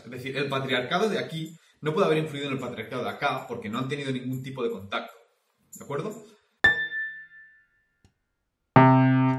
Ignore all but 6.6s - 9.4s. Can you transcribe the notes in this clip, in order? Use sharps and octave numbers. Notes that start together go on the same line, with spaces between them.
A6
C3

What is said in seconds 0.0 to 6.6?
Es decir, el patriarcado de aquí no puede haber influido en el patriarcado de acá porque no han tenido ningún tipo de contacto. ¿De acuerdo?